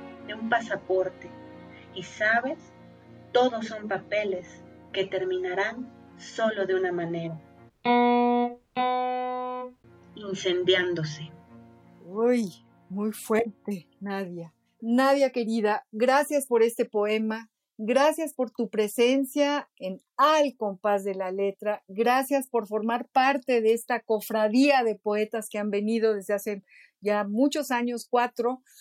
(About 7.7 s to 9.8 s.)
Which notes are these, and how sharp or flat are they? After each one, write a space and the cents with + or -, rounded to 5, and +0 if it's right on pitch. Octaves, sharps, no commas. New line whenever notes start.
B3 -35
B3 +30